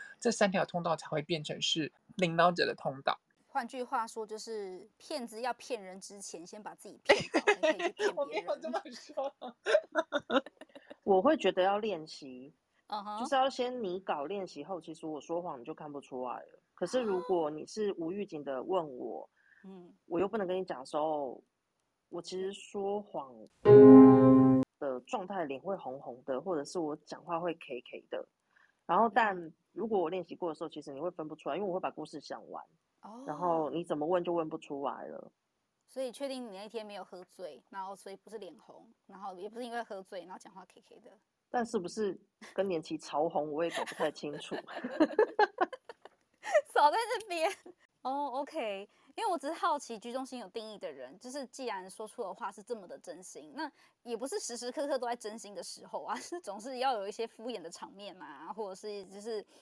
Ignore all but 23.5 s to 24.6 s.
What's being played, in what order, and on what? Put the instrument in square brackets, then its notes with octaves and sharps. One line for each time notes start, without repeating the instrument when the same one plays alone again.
[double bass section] C3 C4 [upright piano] G#3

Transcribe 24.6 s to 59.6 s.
的状态，脸会红红的，或者是我讲话会 K K 的。然后，但如果我练习过的时候，其实你会分不出来，因为我会把故事讲完，oh. 然后你怎么问就问不出来了。所以确定你那一天没有喝醉，然后所以不是脸红，然后也不是因为喝醉，然后讲话 K K 的。但是不是更年期潮红，我也搞不太清楚。少在这边 哦、oh，OK，因为我只是好奇，居中心有定义的人，就是既然说出的话是这么的真心，那也不是时时刻刻都在真心的时候啊， 是总是要有一些敷衍的场面嘛，或者是就是